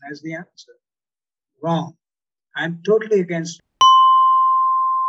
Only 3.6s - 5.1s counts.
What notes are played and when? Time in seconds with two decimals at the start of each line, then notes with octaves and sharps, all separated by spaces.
3.81 C6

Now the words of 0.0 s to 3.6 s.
as the answer. Wrong. I'm totally against